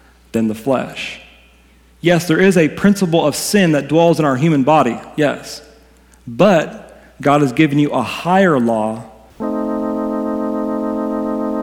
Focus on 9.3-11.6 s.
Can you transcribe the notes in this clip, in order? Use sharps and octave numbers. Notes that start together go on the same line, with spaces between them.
A3 C4 D#4